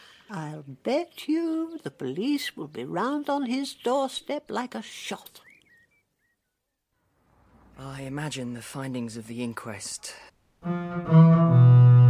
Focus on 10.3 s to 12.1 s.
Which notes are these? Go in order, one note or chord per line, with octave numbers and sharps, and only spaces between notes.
F3
E3
B2